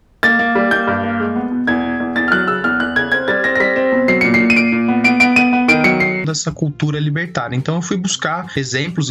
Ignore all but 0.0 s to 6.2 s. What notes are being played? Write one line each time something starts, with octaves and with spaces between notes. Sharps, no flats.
A#3 A6
A#3
G3
A#3 G6
G2
A#3
G#3
B3
B2
E2 G#6
B2
E2
E2 A6
F6
F#3 F#6
C#3 E6
E2 F6
E2 F#6
C#3 G#6
C4 G#6
G3 A6
C4 A#6
A#6
G3 B6
C4
B2
F#3 C7
A#2 C#7
C7
A#2
D#7
A#2 D7
A#2
B3
B3 D7
B3 D7
B3 D#7
B3
D#3 D7
F#3 C#7
C7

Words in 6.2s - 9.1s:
dessa cultura libertária. Então eu fui buscar exemplos